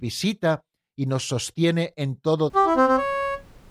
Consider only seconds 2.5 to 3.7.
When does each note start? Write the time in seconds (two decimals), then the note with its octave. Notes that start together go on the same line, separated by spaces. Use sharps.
2.55 G4
2.66 E4
2.76 C4
2.87 C4
2.98 C#5